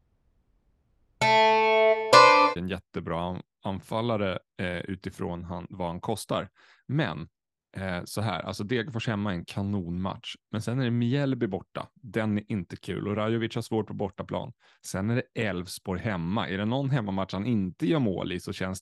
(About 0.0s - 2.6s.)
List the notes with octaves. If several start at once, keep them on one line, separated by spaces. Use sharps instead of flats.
A3
D4 B4 C5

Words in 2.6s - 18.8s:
är en jättebra an- anfallare eh, utifrån han, vad han kostar. Men eh, så här, alltså Degerfors hemma är en kanonmatch, men sen är det Mjällby borta. Den är inte kul och Rajovic har svårt på bortaplan. Sen är det Elfsborg hemma. Är det någon hemmamatch han inte gör mål i så känns